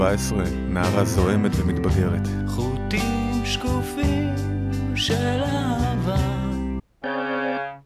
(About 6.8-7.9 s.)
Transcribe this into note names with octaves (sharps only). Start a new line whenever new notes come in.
C#3 C4 D5 G6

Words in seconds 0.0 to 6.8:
נערה זועמת ומתבגרת. חוטים שקופים של אהבה